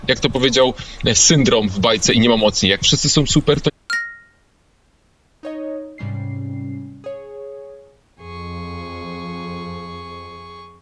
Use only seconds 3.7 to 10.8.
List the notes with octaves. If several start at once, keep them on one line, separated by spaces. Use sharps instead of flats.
F6 A#6
D#4 C#5 D#5
G#2 C3 G3 C#4 C7
G#4 C#5
F2 G#4 C#6